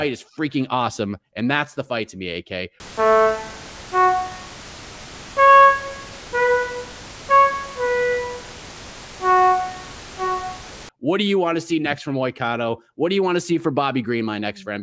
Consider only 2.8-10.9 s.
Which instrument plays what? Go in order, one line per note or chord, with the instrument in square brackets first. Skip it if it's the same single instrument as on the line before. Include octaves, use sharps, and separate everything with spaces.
[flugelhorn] A3
F#4
C#5
B4
C#5
B4
F#4
F#4